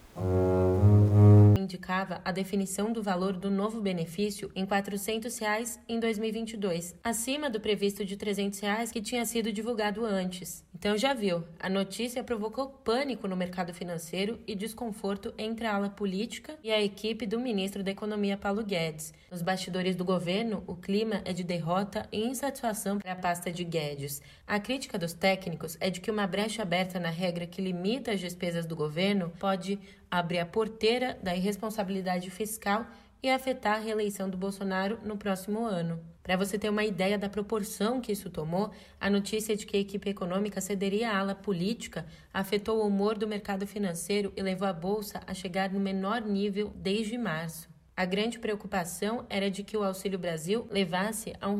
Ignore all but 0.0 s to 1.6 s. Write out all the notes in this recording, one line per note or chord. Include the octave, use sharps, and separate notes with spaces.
F#2
G#2
G#2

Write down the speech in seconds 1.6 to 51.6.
indicava a definição do valor do novo benefício em 400 reais em 2022, acima do previsto de 300 reais que tinha sido divulgado antes. Então já viu, a notícia provocou pânico no mercado financeiro e desconforto entre a ala política e a equipe do ministro da Economia Paulo Guedes. Nos bastidores do governo, o clima é de derrota e insatisfação para a pasta de Guedes. A crítica dos técnicos é de que uma brecha aberta na regra que limita as despesas do governo pode abrir a porteira da irresponsabilidade fiscal e afetar a reeleição do Bolsonaro no próximo ano. Para você ter uma ideia da proporção que isso tomou, a notícia de que a equipe econômica cederia à ala política afetou o humor do mercado financeiro e levou a bolsa a chegar no menor nível desde março. A grande preocupação era de que o Auxílio Brasil levasse a um